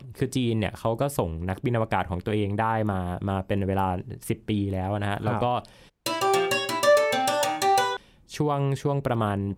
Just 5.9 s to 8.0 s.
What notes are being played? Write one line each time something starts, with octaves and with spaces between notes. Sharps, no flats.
E4
G4
F3
C#5
E4
D5
A4
C4
D4
D#3
G4
B4